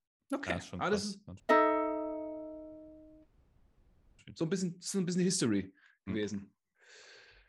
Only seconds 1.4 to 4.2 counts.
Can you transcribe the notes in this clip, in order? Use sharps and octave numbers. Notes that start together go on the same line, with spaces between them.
D#4 A4 D#5 E5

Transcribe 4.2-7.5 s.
so ein bisschen, so ein bisschen History hm. gewesen.